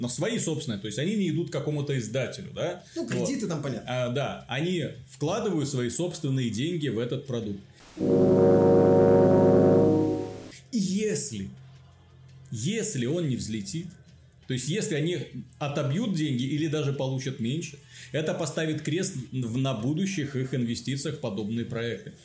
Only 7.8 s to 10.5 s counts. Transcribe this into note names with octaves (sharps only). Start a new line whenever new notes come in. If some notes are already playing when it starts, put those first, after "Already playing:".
G#1 C#2 F#3 D#4 A#4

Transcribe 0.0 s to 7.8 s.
На свои собственные, то есть они не идут к какому-то издателю, да. Ну, Вот. кредиты там понятно. А, да, они вкладывают свои собственные деньги в этот продукт.